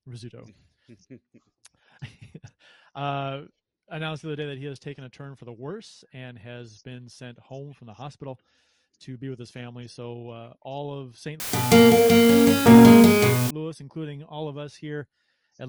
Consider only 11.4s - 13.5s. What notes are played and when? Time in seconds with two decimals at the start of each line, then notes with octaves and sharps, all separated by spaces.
11.53 B2
11.72 A#3
11.92 A#3
12.10 A#3
12.29 C#4
12.47 C#4
12.66 B2 A#3
12.85 G#3
13.04 G#3
13.22 B2